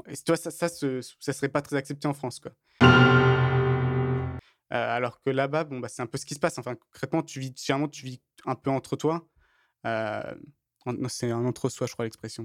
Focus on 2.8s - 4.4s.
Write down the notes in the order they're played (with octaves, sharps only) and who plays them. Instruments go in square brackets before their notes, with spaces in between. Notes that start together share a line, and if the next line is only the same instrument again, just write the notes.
[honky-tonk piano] F1 B2 G4 C6 F6 F7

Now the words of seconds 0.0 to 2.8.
Et toi, ça, ça, ça, serait pas très accepté en France, quoi.